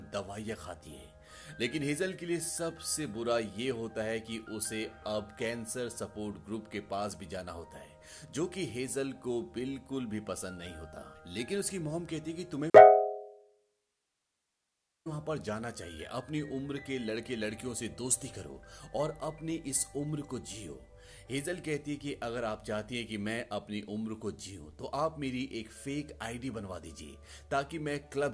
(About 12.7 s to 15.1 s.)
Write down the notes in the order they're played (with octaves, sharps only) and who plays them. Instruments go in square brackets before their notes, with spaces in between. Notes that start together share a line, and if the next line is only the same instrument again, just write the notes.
[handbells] G#4 C5 D#5 E5 F#5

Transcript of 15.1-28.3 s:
वहाँ पर जाना चाहिए, अपनी उम्र के लड़के लड़कियों से दोस्ती करो और अपनी इस उम्र को जियो। हेजल कहती है कि अगर आप चाहती हैं कि मैं अपनी उम्र को जीऊं तो आप मेरी एक फेक आईडी बनवा दीजिए, ताकि मैं क्लब